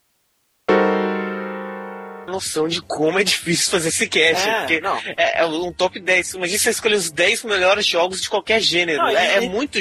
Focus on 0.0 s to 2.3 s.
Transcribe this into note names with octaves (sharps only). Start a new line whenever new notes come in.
G3 D#4 F#4 A4 A#4 C5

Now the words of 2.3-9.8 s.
noção de como é difícil fazer esse cast. É, porque não. é, é um top 10. Imagina você escolher os 10 melhores jogos de qualquer gênero. Não, e- é, é e- muito